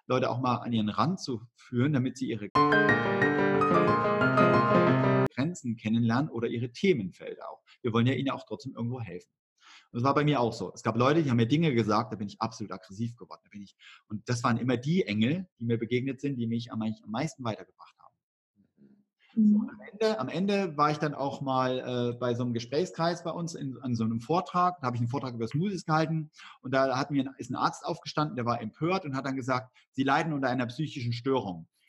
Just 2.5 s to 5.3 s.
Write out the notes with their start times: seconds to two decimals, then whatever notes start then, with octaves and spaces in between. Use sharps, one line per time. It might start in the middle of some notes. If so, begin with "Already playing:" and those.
2.55 D3 C6
2.72 G#3 G6
2.89 A#2 A#6
3.05 G3
3.22 D3 A#6
3.38 G3
3.55 D3
3.61 D#6
3.71 F3 G#3 D6
3.87 A#2 C6
4.04 G#3
4.21 C3 F6
4.37 G#3 D#6
4.40 F3
4.53 A#2 C6
4.70 F3 G#3
4.87 C3
5.03 G3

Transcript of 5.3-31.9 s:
Grenzen kennenlernen oder ihre Themenfelder auch. Wir wollen ja ihnen auch trotzdem irgendwo helfen. Und das war bei mir auch so. Es gab Leute, die haben mir Dinge gesagt, da bin ich absolut aggressiv geworden. Da bin ich, und das waren immer die Engel, die mir begegnet sind, die mich am meisten weitergebracht haben. So, am, Ende, am Ende war ich dann auch mal äh, bei so einem Gesprächskreis bei uns in, an so einem Vortrag. Da habe ich einen Vortrag über Smoothies gehalten und da hat mir ist ein Arzt aufgestanden, der war empört und hat dann gesagt, Sie leiden unter einer psychischen Störung.